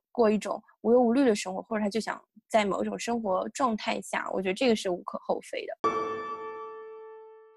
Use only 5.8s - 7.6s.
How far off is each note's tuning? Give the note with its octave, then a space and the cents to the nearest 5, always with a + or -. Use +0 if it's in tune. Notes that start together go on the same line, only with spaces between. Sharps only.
A4 +0 D6 -30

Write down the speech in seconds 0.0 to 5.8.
过一种无忧无虑的生活，或者他就想在某一种生活状态下，我觉得这个是无可厚非的。